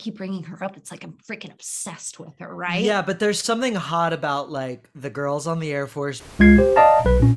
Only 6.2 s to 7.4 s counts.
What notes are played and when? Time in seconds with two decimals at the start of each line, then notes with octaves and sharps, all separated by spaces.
6.39 C#2 G#3 F4 G#6 C7
6.58 G4 C5
6.76 D5 D#5 F5 A5 A#5
7.05 B1 B4
7.20 A#2 C#4